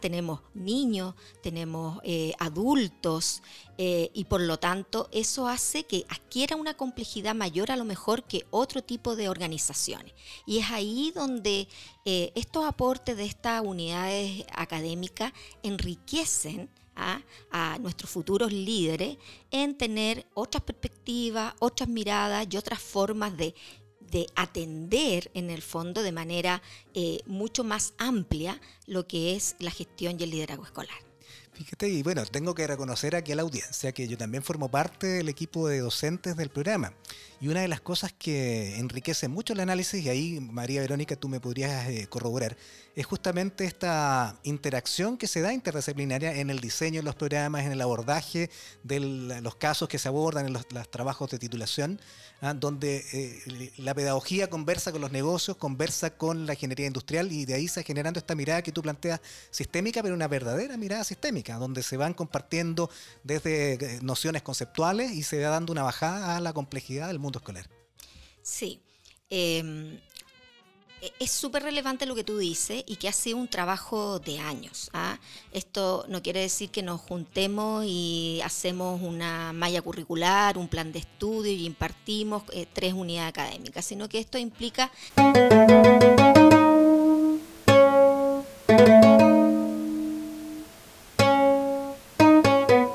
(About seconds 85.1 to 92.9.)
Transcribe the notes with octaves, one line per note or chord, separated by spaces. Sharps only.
C#4
B3
A3
B3
B3
B3
C#4
D#4
D#4
C#4
A3
B3
A3
C#4
D#4
C#4
D#4
C#4
B3